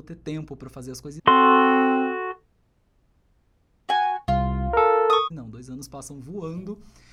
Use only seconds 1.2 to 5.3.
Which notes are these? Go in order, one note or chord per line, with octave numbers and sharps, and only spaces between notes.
C4 F#4 A4 C6
F#4 G#5
C2 F4
A4 A#4
C#6 D#6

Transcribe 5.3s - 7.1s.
E não, dois anos passam voando.